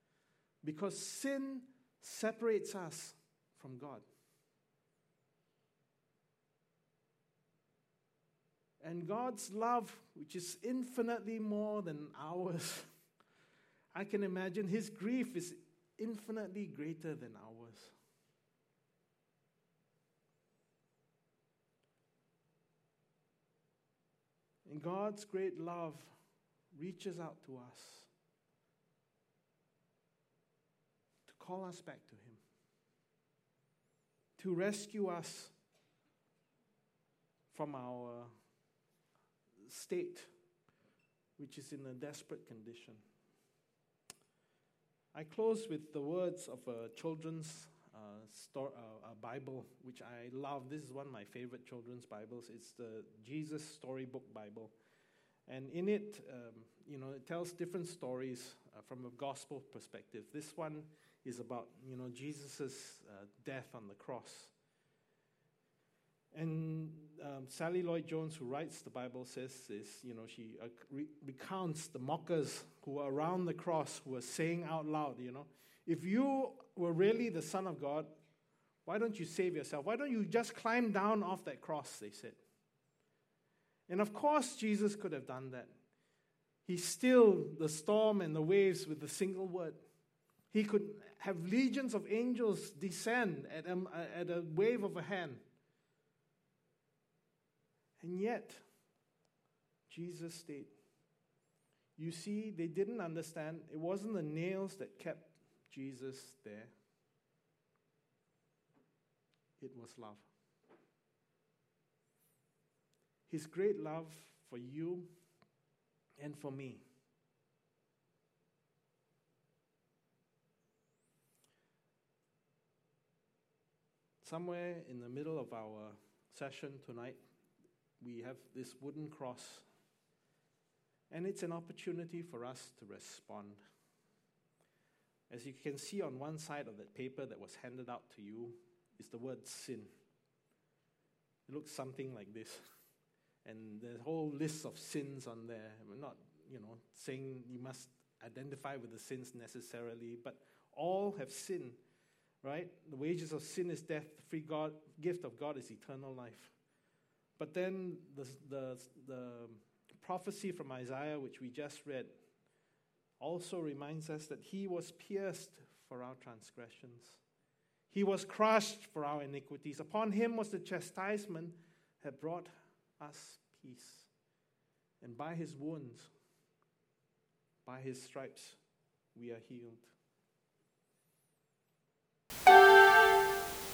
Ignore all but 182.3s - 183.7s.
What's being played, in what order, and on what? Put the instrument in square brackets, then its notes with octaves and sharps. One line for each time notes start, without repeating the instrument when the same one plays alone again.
[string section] G4 A4 F5 [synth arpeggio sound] F#5